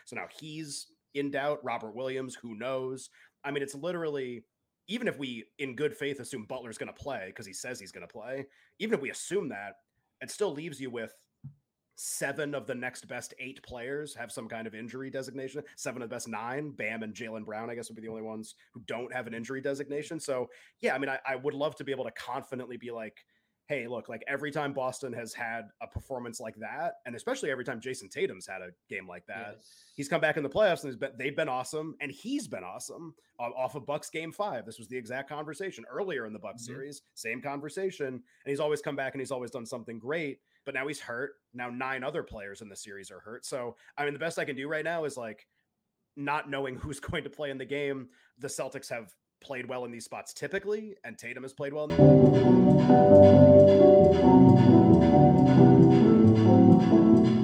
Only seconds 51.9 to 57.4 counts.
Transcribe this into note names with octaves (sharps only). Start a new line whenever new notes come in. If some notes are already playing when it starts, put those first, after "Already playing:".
Already playing: E2
D3 G3 C4 G4
B2
F#3 B3
D3
G3 B3
G2
D3 G3 C4
G3
D4 F#4
E2
C3 F#3 B3
A2
F#3 B3 E4
E2
D3 F#3 B3
C3
E3 B3 E4 G4
E3
A3 E4 A4
A2
F#3 C4
E3
A3 E4
B2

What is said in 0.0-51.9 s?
So now he's in doubt. Robert Williams, who knows? I mean, it's literally even if we in good faith assume Butler's going to play because he says he's going to play, even if we assume that, it still leaves you with seven of the next best eight players have some kind of injury designation. Seven of the best nine, Bam and Jaylen Brown, I guess, would be the only ones who don't have an injury designation. So, yeah, I mean, I, I would love to be able to confidently be like, hey, look, like every time Boston has had a performance like that, and especially every time Jayson Tatum's had a game like that, Yes. he's come back in the playoffs and been, they've been awesome, and he's been awesome uh, off of Bucks game five. This was the exact conversation earlier in the Bucks Mhm. series, same conversation, and he's always come back and he's always done something great. But now he's hurt. Now nine other players in the series are hurt. So I mean, the best I can do right now is like not knowing who's going to play in the game. The Celtics have played well in these spots typically, and Tatum has played well in